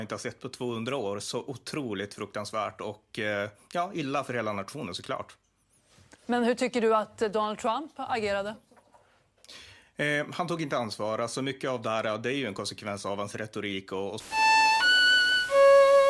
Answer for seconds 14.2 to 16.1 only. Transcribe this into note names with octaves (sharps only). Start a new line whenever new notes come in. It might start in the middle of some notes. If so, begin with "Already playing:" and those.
A5
F#6
C#5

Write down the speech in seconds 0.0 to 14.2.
inte har sett på 200 år. Så otroligt fruktansvärt och eh, ja, illa för hela nationen såklart. Men hur tycker du att Donald Trump agerade? Eh, han tog inte ansvar. Alltså mycket av det här det är ju en konsekvens av hans retorik och, och